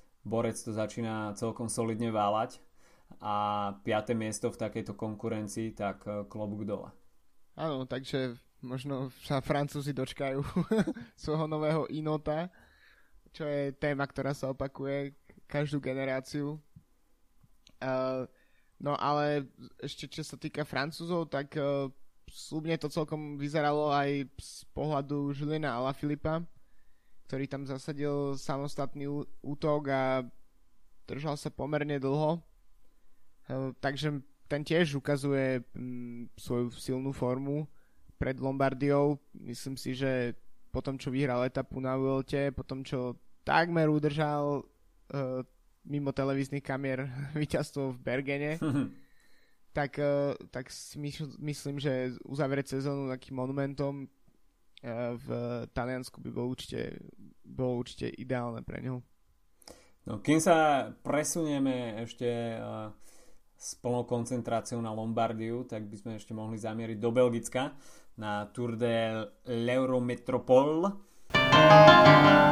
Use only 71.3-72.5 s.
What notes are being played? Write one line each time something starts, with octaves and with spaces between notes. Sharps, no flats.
C3 D5
D#3 A#3 D4 C5
D#3 G#4
G#3 C4 F4
D3 G4
G3 D4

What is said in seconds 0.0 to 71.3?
Borec to začína celkom solidne váľať a 5. miesto v takejto konkurencii, tak eh, klobúk dole. Áno, takže možno sa Francúzi dočkajú svojho nového Inota, čo je téma, ktorá sa opakuje každú generáciu. Uh, no ale ešte čo sa týka Francúzov, tak uh, slúbne to celkom vyzeralo aj z pohľadu Juliana Alaphilippa, ktorý tam zasadil samostatný útok a držal sa pomerne dlho. Takže ten tiež ukazuje mm, svoju silnú formu pred Lombardiou. Myslím si, že po tom, čo vyhral etapu na Vuelte, po tom, čo takmer udržal uh, mimo televíznych kamier víťazstvo v Bergene, tak, uh, tak si myslím, že uzavrieť sezónu takým monumentom v Taliansku by bolo určite, bolo určite ideálne pre ňu. No, kým sa presunieme ešte uh, s plnou koncentráciou na Lombardiu, tak by sme ešte mohli zamieriť do Belgicka na Tour de l'Eurometropole